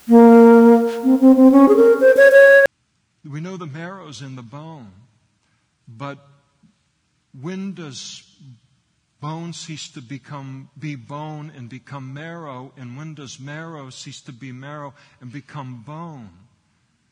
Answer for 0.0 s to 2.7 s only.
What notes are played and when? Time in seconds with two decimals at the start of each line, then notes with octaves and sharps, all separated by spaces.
0.09 A#3
1.04 C4
1.21 C4
1.37 C4
1.52 C#4
1.68 G#4
1.76 A#4
2.00 C5
2.17 C#5
2.33 C#5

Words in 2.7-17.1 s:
we know the marrow's in the bone. But when does bone cease to become be bone and become marrow? And when does marrow cease to be marrow and become bone?